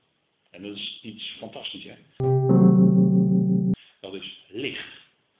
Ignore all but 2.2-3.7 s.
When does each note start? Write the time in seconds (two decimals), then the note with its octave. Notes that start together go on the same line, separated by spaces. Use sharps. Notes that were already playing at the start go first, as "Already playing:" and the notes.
Already playing: C3 G4
2.49 D#3 F#3 A3 C4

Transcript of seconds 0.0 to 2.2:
En dat is iets fantastisch, hè?